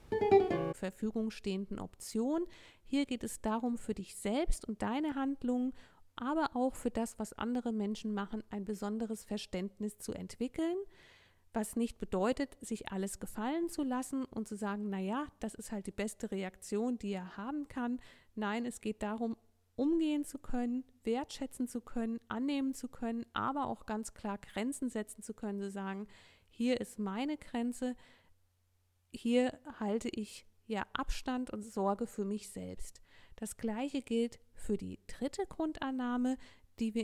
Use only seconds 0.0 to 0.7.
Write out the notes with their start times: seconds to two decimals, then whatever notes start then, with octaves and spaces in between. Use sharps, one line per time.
0.12 A4
0.21 G#4
0.31 G4
0.40 F#4
0.50 C#3 E3 F4